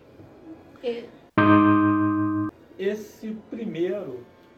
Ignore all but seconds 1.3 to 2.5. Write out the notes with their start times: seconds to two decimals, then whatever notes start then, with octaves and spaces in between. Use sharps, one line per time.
1.37 G#2 D#4 C6 D6 D#6 G6